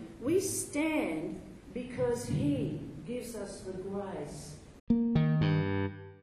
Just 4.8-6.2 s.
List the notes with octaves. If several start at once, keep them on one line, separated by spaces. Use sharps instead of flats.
A#3
D#3
G2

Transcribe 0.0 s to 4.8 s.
We stand because He gives us the grace